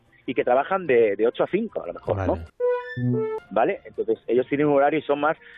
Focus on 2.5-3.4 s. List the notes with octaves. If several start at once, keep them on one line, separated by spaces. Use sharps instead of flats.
B4
A6
B2
A4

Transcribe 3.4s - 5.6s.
¿Vale? Entonces ellos tienen un horario y son más